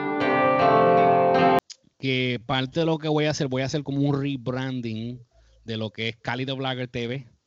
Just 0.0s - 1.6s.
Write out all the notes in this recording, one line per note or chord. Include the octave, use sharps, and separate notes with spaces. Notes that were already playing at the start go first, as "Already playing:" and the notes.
Already playing: D3 G3 A3 D4
C3 G4
F3 A3
C3
F3 C4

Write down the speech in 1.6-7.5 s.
que parte de lo que voy a hacer, voy a hacer como un rebranding de lo que es Cali the Blogger TV,